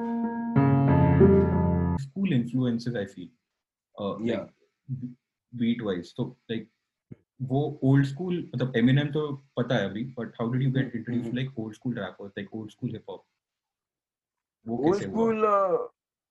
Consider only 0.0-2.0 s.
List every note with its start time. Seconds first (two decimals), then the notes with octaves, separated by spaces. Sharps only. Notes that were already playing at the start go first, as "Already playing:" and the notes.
Already playing: A#3
0.24 A#3
0.56 C#3
0.88 F2
1.20 F2 G3
1.52 F2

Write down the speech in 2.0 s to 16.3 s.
school influences I feel Yeah. Beat wise तो like वो ओल्ड स्कूल मतलब एमिनेम तो पता है अभी but how did you get hmm, introduce hmm. Like old school rappers like old school hip hop वो old school